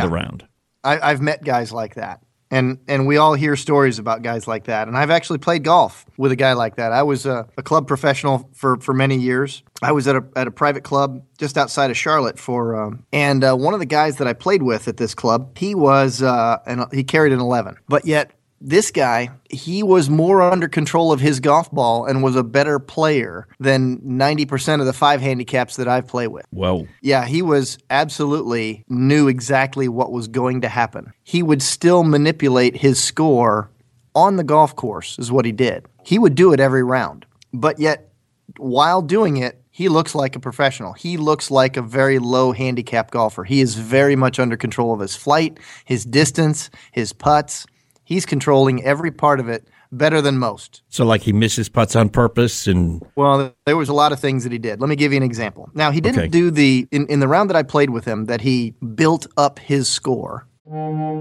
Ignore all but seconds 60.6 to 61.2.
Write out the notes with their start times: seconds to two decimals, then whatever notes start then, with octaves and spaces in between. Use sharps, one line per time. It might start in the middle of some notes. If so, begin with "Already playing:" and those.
60.68 D#3
60.90 D#3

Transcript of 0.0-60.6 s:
the round. I, I've met guys like that. And, and we all hear stories about guys like that. And I've actually played golf with a guy like that. I was a, a club professional for, for many years. I was at a, at a private club just outside of Charlotte for, um, and uh, one of the guys that I played with at this club, he was, uh, he carried an 11. But yet, this guy, he was more under control of his golf ball and was a better player than 90% of the five handicaps that I've played with. Whoa. Yeah, he was absolutely knew exactly what was going to happen. He would still manipulate his score on the golf course, is what he did. He would do it every round. But yet, while doing it, he looks like a professional. He looks like a very low handicap golfer. He is very much under control of his flight, his distance, his putts. He's controlling every part of it better than most. So, like he misses putts on purpose and Well, there was a lot of things that he did. Let me give you an example. Now, he didn't Okay. do the in, in the round that I played with him that he built up his score.